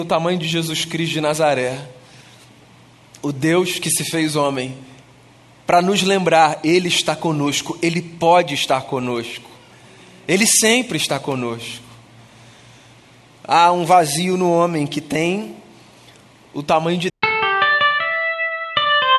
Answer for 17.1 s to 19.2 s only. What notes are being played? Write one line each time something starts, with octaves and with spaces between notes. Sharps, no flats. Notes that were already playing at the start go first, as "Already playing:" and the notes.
A4
G4
D5
D5
E5
D5
C5